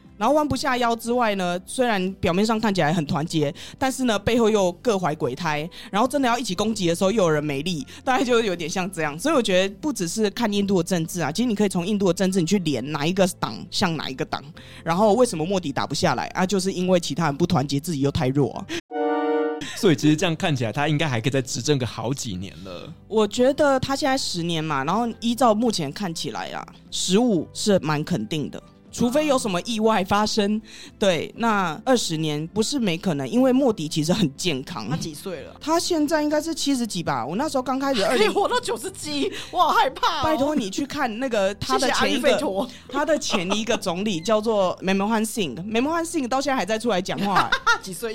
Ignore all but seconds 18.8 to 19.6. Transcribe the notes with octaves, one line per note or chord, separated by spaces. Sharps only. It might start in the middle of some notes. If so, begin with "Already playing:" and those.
D4 D#4 A#4 F#5